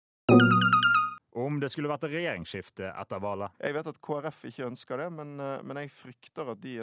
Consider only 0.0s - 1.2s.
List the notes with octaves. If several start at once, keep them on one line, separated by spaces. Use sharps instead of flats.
A#2 F#3 B3 D#6
F6
D#6
F6
D#6
F6
D#6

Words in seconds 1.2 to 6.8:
om det skulle vært et regjeringsskifte etter valget. Jeg vet at KrF ikke ønsker det, men, eh, men, jeg frykter at de i